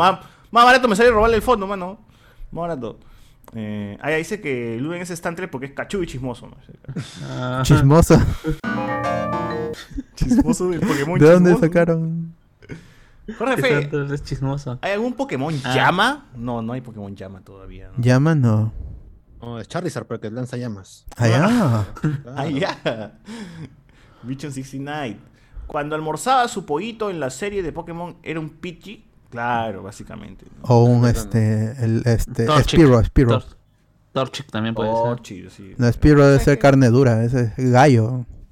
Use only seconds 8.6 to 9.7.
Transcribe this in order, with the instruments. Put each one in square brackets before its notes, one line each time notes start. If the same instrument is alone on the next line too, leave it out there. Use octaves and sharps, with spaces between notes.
[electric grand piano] C2 [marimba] B2 D4 [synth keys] G#3 A#3 [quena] F#6
[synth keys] C5 B5 [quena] G#5
[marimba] E2 A#2 A#6 [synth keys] C5 G#5 [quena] D5
[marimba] F3 A3 D#5 [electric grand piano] C5 C#5 F5 [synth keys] D6
[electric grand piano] E3 F4 [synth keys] A5 C6
[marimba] A#4